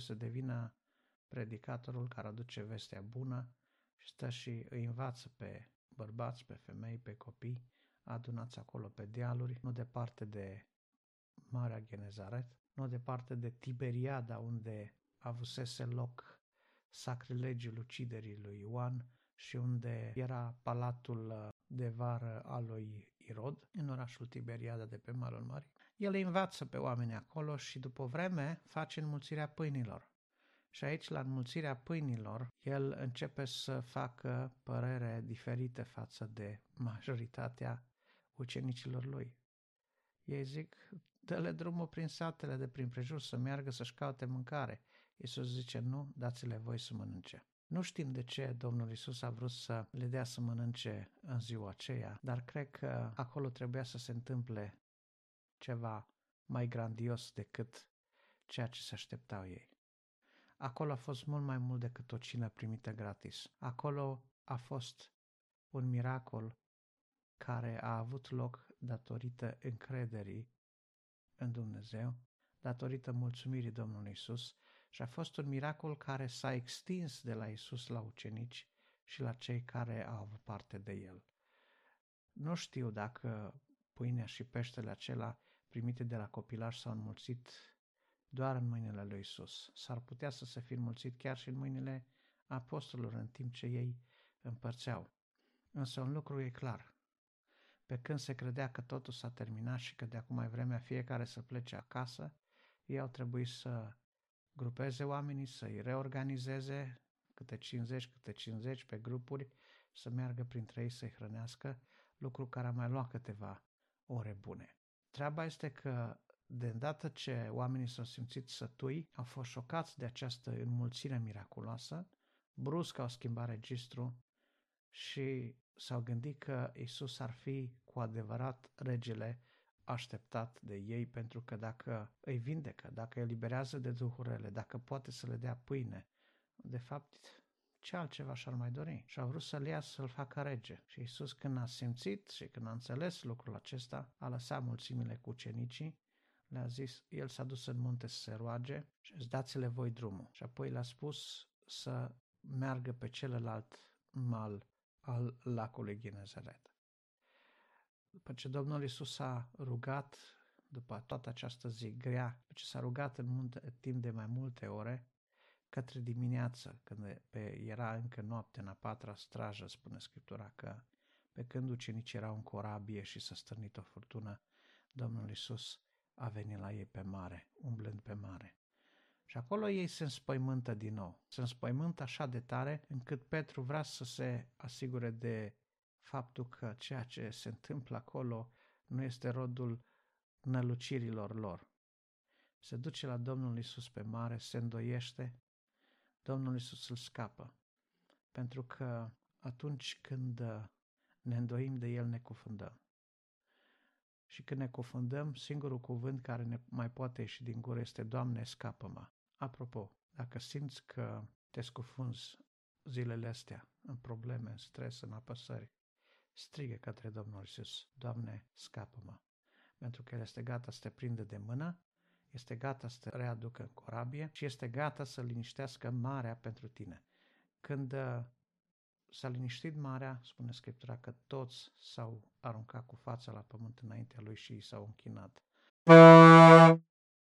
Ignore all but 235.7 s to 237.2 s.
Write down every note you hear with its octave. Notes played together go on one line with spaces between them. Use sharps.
E3